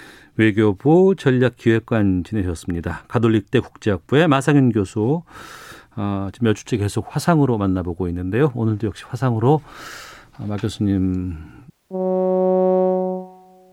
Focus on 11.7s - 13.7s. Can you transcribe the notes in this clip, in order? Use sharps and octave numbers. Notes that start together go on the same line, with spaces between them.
F#3